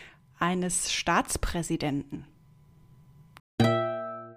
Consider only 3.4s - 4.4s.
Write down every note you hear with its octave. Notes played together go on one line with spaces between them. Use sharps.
A#2 E5 G5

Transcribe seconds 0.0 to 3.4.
eines Staatspräsidenten.